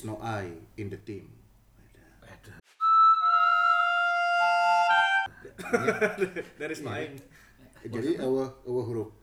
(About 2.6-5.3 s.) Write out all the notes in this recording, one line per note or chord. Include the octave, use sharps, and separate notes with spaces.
E6
F5
A5
G5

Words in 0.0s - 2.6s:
no I in the team.